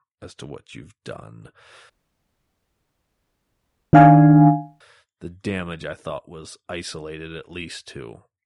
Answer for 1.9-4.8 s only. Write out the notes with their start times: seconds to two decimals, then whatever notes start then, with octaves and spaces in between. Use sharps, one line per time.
3.93 D#3 D4 F5 G#5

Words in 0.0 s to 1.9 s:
as to what you've done.